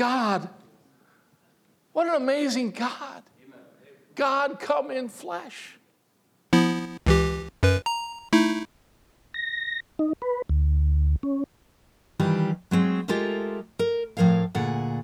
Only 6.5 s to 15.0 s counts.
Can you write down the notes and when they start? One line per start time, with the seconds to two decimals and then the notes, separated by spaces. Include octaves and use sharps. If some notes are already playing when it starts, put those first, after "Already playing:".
6.53 F3 B3 E4
7.06 C#2 E3 G4
7.63 F#2 B4
7.86 A#5
8.33 A3 D#4 E4
9.34 A#6
9.99 D#4
10.22 B4
10.49 D2
11.23 C#4
12.20 D#3 E3 G3 F4 G4
12.71 F#3 G#3 C4 C#5
13.08 G#3 F4 G4 A4 A#4 E5
13.79 A#4
14.17 A2 F3 A#4 C#5 F5
14.55 D2 A#2 G#4 F#5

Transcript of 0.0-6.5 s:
God. What an amazing God. God come in flesh.